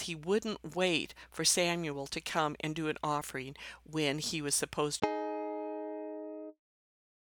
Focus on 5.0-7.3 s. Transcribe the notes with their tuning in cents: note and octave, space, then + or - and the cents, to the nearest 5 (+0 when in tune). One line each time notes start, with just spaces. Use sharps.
D#4 +0 G#4 +20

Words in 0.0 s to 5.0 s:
he wouldn't wait for Samuel to come and do an offering when he was supposed